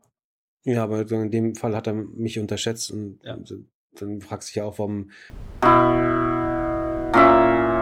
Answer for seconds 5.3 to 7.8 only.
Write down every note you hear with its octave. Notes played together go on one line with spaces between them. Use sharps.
B2 E4
A#2 C#4 E5